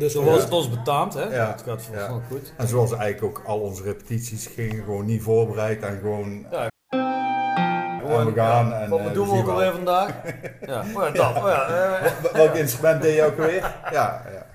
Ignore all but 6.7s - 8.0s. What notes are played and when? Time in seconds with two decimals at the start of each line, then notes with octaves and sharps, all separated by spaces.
6.93 B2 C4 D#4 G5
7.57 F3